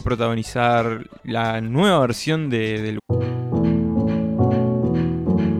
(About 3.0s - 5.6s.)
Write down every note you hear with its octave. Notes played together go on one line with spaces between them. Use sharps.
B2 B3 E4
E2 E3 A3 E4
A2 E3 C#4
B2 A3 C#4 F#4
E2 E3 B3 F#4
F#2 E3 A3 F#4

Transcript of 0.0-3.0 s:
protagonizar la nueva versión del